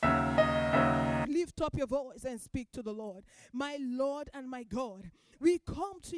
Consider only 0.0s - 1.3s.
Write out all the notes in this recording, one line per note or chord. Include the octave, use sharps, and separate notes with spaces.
D#2 C#3 F#3 E5
D#5
D#2 C#3 F#3 E5